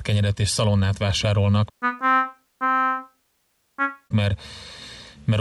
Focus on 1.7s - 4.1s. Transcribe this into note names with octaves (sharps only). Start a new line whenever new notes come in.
B3
C4
C4
C#4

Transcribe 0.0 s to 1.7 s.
kenyeret és szalonnát vásárolnak,